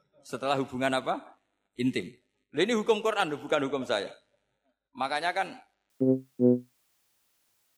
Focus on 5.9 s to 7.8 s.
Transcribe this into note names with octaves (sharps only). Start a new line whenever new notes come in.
C3
B2